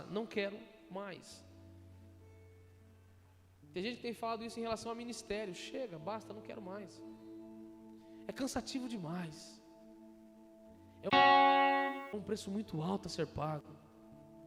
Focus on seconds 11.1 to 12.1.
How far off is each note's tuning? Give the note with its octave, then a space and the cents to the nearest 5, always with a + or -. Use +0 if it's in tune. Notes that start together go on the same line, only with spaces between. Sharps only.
C#4 -10 F#4 +0